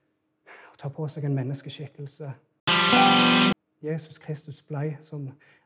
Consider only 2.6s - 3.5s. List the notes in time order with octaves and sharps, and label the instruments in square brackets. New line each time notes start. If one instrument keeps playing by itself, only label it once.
[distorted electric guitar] F3 G3
[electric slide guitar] B3 [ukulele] D4 G5